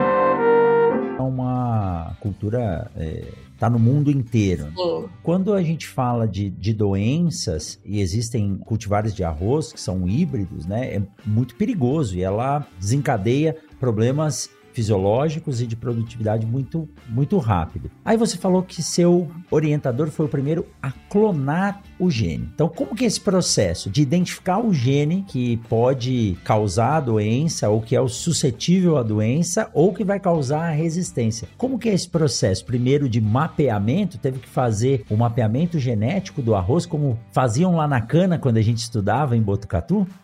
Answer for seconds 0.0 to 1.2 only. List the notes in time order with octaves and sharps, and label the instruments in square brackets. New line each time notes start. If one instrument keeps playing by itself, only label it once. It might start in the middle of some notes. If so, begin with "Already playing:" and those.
Already playing: [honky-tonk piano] E2 D3 G3 A#3 [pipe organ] C5
[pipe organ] A#4
[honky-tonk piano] A#2 A3 C4 G4